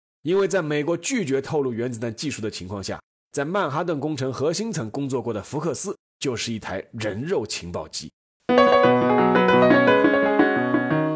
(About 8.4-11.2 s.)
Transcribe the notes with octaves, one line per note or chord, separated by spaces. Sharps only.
B3
C#5
B3
C#5
B2 B4
B2
G#4
F#3
F#3 B4
B2 B4
D#5
C#4 C#5
G#3 B4
C#4
C#5
G#3 G#4
C#4 F#4
B2
C#4
D#3